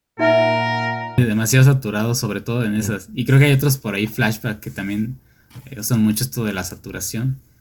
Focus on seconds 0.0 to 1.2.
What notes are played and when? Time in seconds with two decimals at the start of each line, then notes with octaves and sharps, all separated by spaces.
0.19 A#2 D#4 A#4 E5 F#5